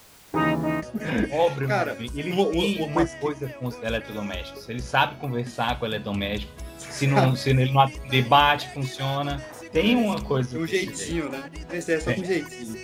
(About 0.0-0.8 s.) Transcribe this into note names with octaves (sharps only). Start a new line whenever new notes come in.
D#2 C#3 E3 D#4
D#4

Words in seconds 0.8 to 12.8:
Pobre, Cara, ele tem uma- umas coisas com os eletrodomésticos. Ele sabe conversar com o eletrodoméstico. Se, não, se ele não atender, bate, funciona. Tem uma coisa. Um jeitinho, né? Esse é só um jeitinho.